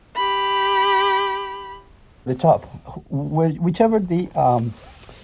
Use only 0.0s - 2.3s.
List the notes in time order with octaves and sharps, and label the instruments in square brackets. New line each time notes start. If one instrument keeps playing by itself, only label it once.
[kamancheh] G4 B5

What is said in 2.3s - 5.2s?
the top, whichever the um,